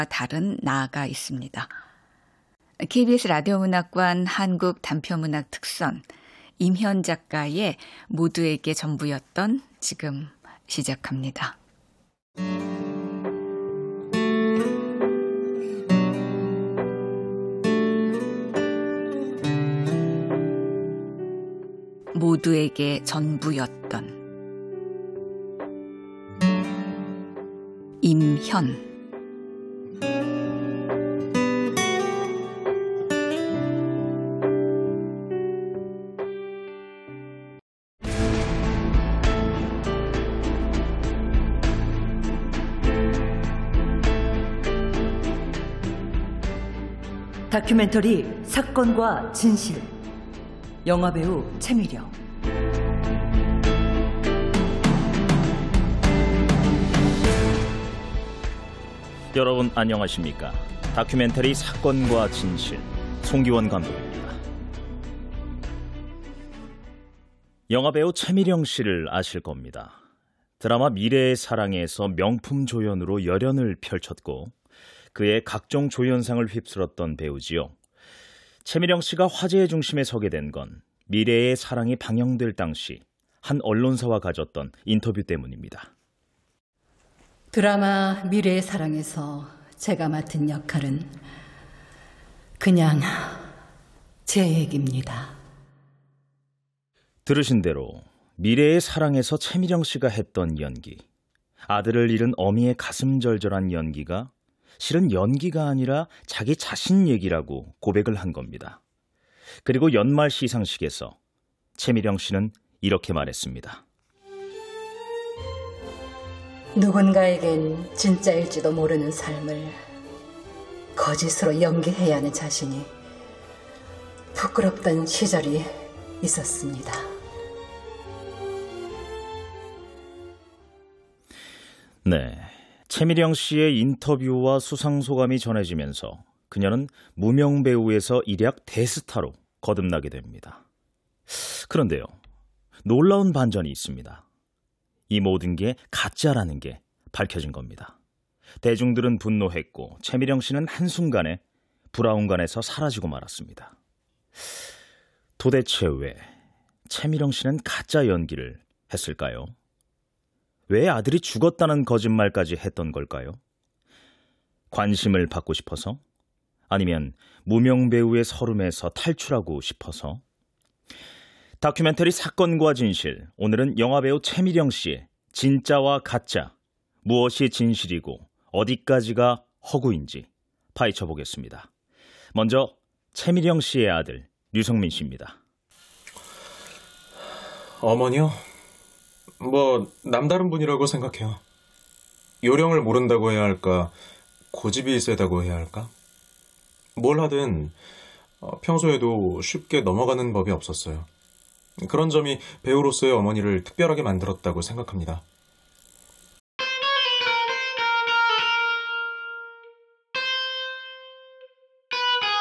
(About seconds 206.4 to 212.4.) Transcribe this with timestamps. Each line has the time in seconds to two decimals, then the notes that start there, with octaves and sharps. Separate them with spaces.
206.60 C5
206.83 C#5
206.96 C5
207.05 B4
207.21 B4
207.27 A#4
207.49 C5
207.78 A#4
208.08 A#4
208.29 A4
208.38 A#4
210.16 C5
211.93 B4
212.23 G#4